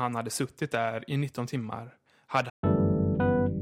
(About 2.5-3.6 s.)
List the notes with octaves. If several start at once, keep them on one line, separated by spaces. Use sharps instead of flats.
G1 F#2 E3 G3 A3 A4
B3 B4